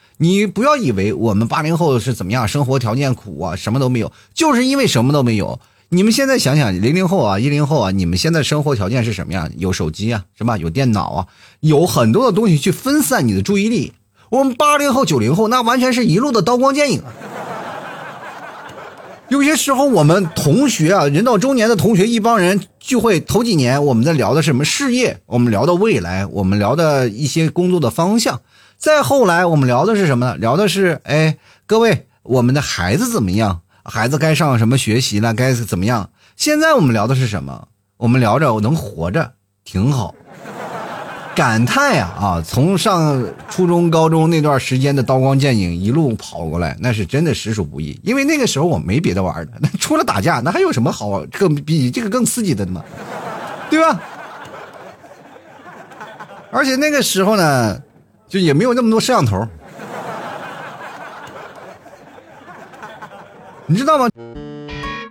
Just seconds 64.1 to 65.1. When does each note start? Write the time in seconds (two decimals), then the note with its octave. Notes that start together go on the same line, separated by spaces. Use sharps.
64.17 A#2
64.35 D3 F3 A3
64.69 C#3 F3 A#4 B5
64.83 A3 B3 C#5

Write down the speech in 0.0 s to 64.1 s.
你不要以为我们八零后是怎么样，生活条件苦啊，什么都没有，就是因为什么都没有。你们现在想想，零零后啊，一零后啊，你们现在生活条件是什么样？有手机啊，是吧？有电脑啊，有很多的东西去分散你的注意力。我们八零后、九零后那完全是一路的刀光剑影。有些时候，我们同学啊，人到中年的同学一帮人聚会，头几年我们在聊的什么事业，我们聊的未来，我们聊的一些工作的方向。再后来，我们聊的是什么呢？聊的是，哎，各位，我们的孩子怎么样？孩子该上什么学习了？该怎么样？现在我们聊的是什么？我们聊着我能活着，挺好。感叹呀啊！从上初中、高中那段时间的刀光剑影一路跑过来，那是真的实属不易。因为那个时候我没别的玩的，那除了打架，那还有什么好更比这个更刺激的吗？对吧？而且那个时候呢，就也没有那么多摄像头。你知道吗？